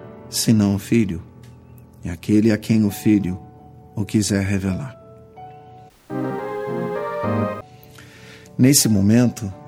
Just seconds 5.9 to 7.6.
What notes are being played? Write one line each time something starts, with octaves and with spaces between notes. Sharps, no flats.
C3 G3 C4 D#4 G4
G4 A#4
G#4 C5
C3 F3 A#3
A#4 D5
G#2 G3 A#3 C5 D#5